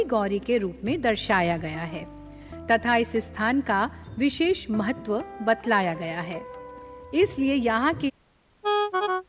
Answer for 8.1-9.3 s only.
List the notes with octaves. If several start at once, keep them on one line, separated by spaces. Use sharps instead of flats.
G#4
F#4
G#4
F#4